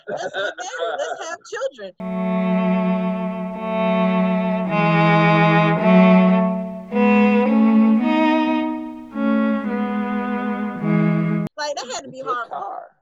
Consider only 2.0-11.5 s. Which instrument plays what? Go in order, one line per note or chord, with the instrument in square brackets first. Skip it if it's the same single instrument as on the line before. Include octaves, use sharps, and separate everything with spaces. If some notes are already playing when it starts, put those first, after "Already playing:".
Already playing: [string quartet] F#3 A3
F#3 A3
E3 G#3
F#3 A3
G#3 B3
A3 C#4
B3 D#4
A3 C#4
G#3 B3
E3 G#3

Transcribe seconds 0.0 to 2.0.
Let's get married. Let's have children.